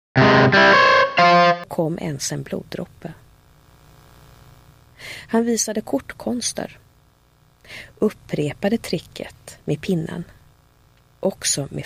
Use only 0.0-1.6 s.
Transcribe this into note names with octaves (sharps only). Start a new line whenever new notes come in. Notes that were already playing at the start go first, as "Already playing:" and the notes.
C3 G#3
G3 E4
C5 C#5
C5 F5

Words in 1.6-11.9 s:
kom ens en bloddroppe. Han visade kortkonster, upprepade tricket med pinnen, också med